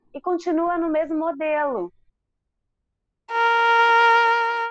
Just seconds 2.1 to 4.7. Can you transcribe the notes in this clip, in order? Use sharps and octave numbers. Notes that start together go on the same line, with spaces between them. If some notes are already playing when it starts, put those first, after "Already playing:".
A#4